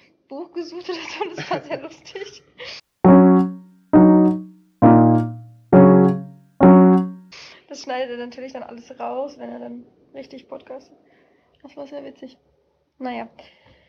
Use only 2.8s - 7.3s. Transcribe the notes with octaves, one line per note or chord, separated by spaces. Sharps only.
F#3 C#4
F#3 D#4
A#2 A#3 D#4
C#3 F#3 C#4
F#3 C#4